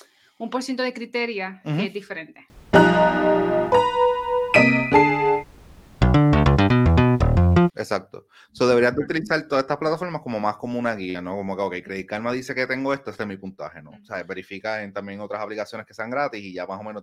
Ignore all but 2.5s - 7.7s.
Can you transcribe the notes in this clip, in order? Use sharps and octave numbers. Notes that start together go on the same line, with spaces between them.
B1 F3 G3 D#4 A#5 F#6
B4 A#5
C3 A#3 D#5 B6 D7 D#7
D3 G#4 A5 C7
B1
D3
D2
C#2
G2
B2
E2
B2
D#1
F2
F3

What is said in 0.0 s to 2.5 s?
un por ciento de criteria que es diferente.